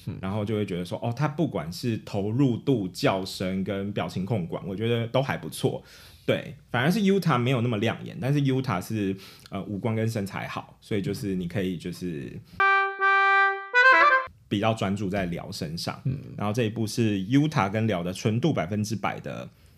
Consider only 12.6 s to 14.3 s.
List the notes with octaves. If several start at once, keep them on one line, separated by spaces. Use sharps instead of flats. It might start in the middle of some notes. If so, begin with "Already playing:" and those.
Already playing: G4
G4
B4
C5
E4
D5
C5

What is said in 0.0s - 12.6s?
然后就会觉得说，哦，他不管是投入度、叫声跟表情控管，我觉得都还不错。对，反而是 Utah 没有那么亮眼，但是 Utah 是 呃五官跟身材好，所以就是你可以就是